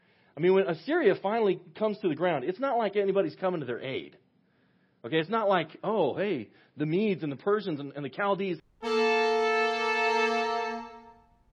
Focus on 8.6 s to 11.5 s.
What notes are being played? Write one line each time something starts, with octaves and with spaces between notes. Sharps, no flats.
A#3 A4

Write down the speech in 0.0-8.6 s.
I mean, when Assyria finally comes to the ground, it's not like anybody's coming to their aid. Okay, it's not like, oh, hey, the Medes and the Persians and, and the Chaldees